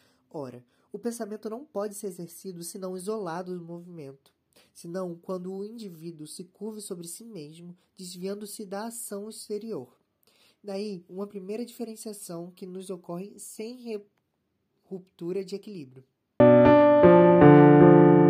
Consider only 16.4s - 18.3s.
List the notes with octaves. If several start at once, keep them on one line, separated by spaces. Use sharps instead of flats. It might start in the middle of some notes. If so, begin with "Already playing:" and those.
Already playing: B2 D4
D4
F3
D3
F3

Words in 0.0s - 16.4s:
Ora, o pensamento não pode ser exercido senão isolado do movimento, senão quando o indivíduo se curve sobre si mesmo, desviando-se da ação exterior. Daí, uma primeira diferenciação que nos ocorre sem ruptura de equilíbrio.